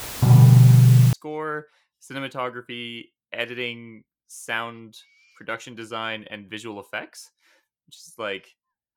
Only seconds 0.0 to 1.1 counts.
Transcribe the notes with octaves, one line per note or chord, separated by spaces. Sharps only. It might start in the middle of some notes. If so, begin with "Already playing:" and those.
B2 D3 F3 G3